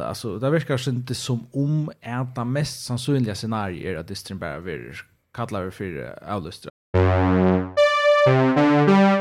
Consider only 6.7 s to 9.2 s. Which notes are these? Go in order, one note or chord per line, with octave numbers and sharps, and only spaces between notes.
F#2
D5
C3
D3
G3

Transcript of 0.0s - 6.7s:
Alltså, det verkar inte som om ett av mest sannsynliga scenarier är att Distrin bara vill kallar vi för avluster.